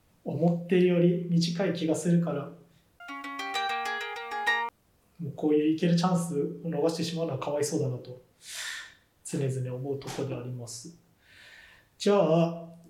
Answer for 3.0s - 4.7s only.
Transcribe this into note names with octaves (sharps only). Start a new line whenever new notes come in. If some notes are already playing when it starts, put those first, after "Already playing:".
Already playing: F5
C#4
C#4
G4
A#3 G5
A#3
G#4
A#3
A#3
G#4
A#3 A#5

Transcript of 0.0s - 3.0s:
思ってるより短い気がするから、